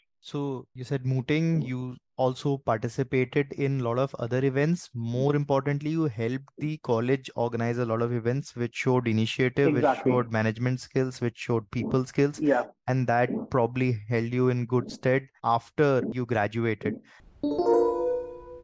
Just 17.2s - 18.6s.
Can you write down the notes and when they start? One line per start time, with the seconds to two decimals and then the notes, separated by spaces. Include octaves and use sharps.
17.44 D4
17.51 A4
17.59 F4
17.66 A#4
17.74 B4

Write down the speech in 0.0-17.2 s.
So you said mooting, you also participated in a lot of other events. More importantly, you helped the college organize a lot of events which showed initiative, which showed management skills, which showed people skills, Yeah. and that probably held you in good stead after you graduated.